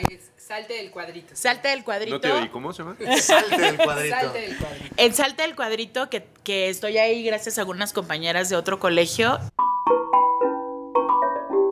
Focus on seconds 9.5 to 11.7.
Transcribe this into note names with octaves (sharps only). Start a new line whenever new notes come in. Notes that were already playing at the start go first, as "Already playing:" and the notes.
B5 D6
E4 B4 A#5 C#6
G5 B5
C#4 E4 B4
C#4 E4 B4 A#5 C#6
B5 D6
C#5 E5
D5
C#4 E4 G4